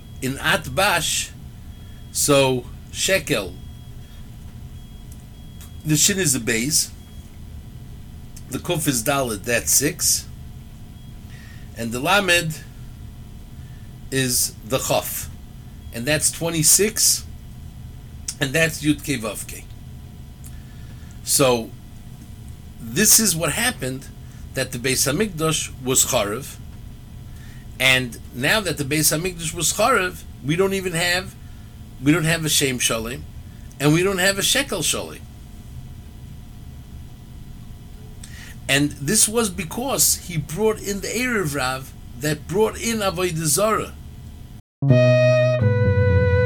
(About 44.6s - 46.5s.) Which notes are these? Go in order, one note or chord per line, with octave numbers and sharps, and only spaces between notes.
C#3
B2 D#5
G#2 B4
F#2
F2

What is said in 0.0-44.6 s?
in Atbash, so shekel the shin is a base. The kuf is dalid. That's six, and the lamed is the chaf, and that's twenty-six, and that's yud kevavke. So this is what happened that the Beis Hamikdash was charav, and now that the Beis Hamikdash was charav, we don't even have we don't have a shem shalim, and we don't have a shekel shalim. And this was because he brought in the Erev Rav that brought in Avodah Zarah.